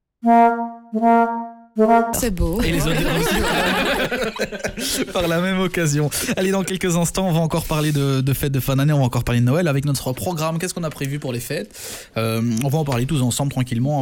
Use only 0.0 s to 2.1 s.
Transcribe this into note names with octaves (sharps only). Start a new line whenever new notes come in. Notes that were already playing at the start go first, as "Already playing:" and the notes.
A#3
A3
A#3
A3
A#3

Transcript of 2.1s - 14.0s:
Oh, c'est beau. Et les odeurs aussi. Par la même occasion. Allez, dans quelques instants, on va encore parler de, de fêtes de fin d'année, on va encore parler de Noël avec notre programme. Qu'est-ce qu'on a prévu pour les fêtes Euh, On va en parler tous ensemble tranquillement.